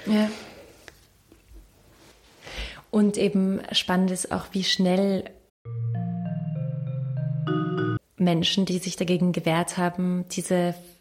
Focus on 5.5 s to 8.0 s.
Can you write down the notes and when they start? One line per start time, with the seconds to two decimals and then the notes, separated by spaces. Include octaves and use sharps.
5.65 A#2
5.95 F3
6.25 D#3
6.55 C3
6.87 C3
7.17 D#3
7.47 F3 D#4 F#4
7.78 A#2 D#4 F#4